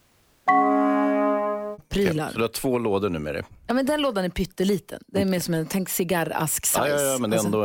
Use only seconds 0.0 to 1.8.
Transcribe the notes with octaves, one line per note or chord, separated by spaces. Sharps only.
G#3 C#4 F#5 C#6 B6